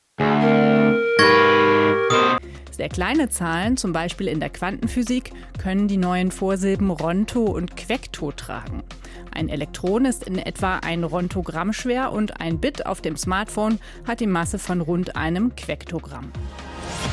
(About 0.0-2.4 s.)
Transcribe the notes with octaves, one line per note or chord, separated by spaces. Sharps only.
D2 G#4
C4 A#4
G#2 G4 B4 C#6 G#6 A#6
B2 A#4 C5 D#6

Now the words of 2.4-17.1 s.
Sehr kleine Zahlen, zum Beispiel in der Quantenphysik, können die neuen Vorsilben Ronto und Quecto tragen. Ein Elektron ist in etwa ein Rontogramm schwer und ein Bit auf dem Smartphone hat die Masse von rund einem Quektogramm.